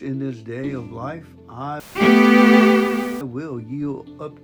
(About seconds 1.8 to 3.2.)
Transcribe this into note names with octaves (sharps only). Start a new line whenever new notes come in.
A3 B3 G4